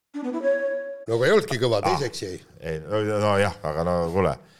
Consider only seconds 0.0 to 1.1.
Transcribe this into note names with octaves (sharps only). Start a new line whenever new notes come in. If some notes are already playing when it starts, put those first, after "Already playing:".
D4
B3
E4
C#5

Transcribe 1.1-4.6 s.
no aga ei olnudki kõva, teiseks jäi ah,. ei, nojah, aga no kuule